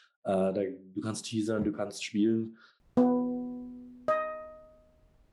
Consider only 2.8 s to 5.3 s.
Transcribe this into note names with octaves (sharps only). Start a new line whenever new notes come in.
B3
D#5